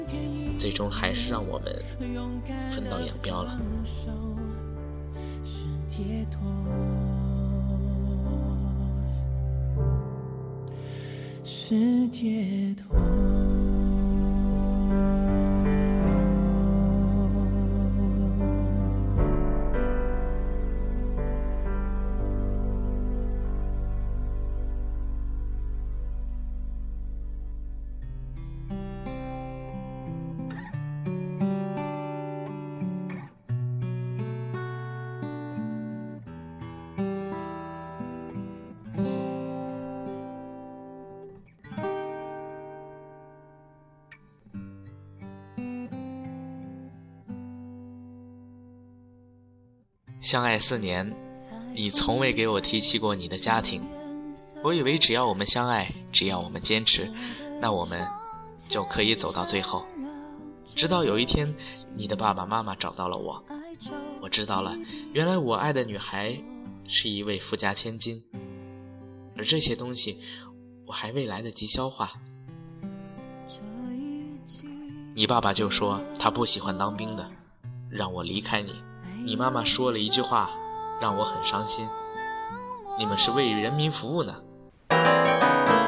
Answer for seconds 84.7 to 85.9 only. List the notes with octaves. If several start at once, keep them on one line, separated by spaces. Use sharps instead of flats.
E3 F#3 A#3 G4 A#5
C4 G#4 D5
C#5 G5
C#3 B3 D#4
A3 A#3 E4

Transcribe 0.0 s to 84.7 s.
最终还是让我们分道扬镳了。是解脱。相爱四年，你从未给我提起过你的家庭。我以为只要我们相爱，只要我们坚持，那我们就可以走到最后。直到有一天，你的爸爸妈妈找到了我，我知道了，原来我爱的女孩是一位富家千金，而这些东西我还未来得及消化。你爸爸就说他不喜欢当兵的，让我离开你。你妈妈说了一句话，让我很伤心。你们是为人民服务呢，